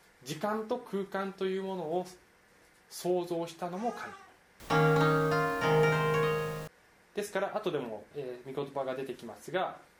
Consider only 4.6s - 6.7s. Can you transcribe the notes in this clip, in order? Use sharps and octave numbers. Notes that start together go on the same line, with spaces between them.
D#3 A#3 C#4
C#4 D#4
F4
C3 D#3 G#3 A#4
A#4
C5
C#5
D#5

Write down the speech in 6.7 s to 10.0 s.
ですから後でも、えー御言葉が出てきますが